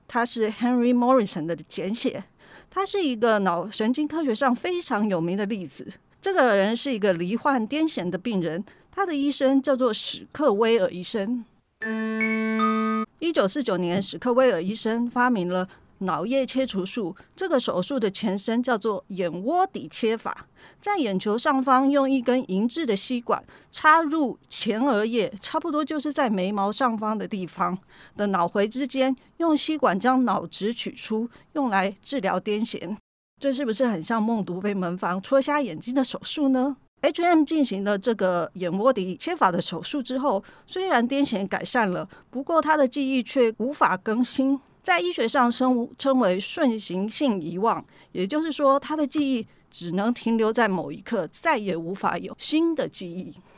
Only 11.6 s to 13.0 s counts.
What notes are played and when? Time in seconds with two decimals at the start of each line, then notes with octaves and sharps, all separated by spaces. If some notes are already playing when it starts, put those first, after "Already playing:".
11.82 A3 A6
12.21 C#7
12.59 D#6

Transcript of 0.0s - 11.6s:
它是 Henry Morrison 的简写。他是一个脑神经科学上非常有名的例子。这个人是一个罹患癫痫的病人，他的医生叫做史克威尔医生。